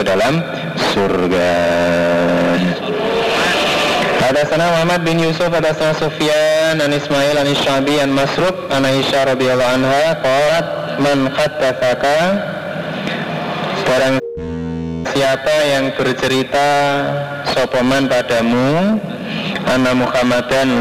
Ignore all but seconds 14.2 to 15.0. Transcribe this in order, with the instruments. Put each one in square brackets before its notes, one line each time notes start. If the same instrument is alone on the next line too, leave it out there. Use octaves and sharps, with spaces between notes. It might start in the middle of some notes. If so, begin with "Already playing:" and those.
Already playing: [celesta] G4 A#4
[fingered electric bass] E2